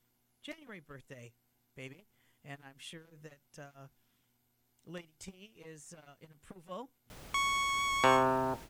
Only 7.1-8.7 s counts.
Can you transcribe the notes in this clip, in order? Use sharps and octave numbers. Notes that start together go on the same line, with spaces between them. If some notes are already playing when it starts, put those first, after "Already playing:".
C#6
C3